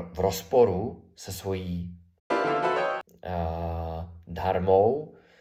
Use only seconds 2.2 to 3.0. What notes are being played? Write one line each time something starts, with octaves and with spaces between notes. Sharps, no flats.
A#3 D4 E4 F4 G4 B4
D3 F4 E5
F#4 A4 B4 C5 E5
C#5 D#5 G5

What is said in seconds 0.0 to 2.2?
v rozporu se svojí